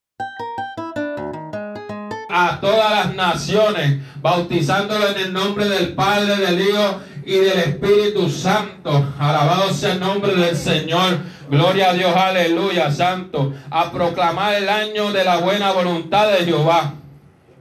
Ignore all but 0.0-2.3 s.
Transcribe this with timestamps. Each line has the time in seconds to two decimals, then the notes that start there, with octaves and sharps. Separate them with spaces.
0.20 G5
0.39 A#4
0.58 G5
0.77 E4
0.96 D4
1.17 D2
1.33 D#3
1.53 G#3
1.75 G#4
1.89 G#3
2.11 A4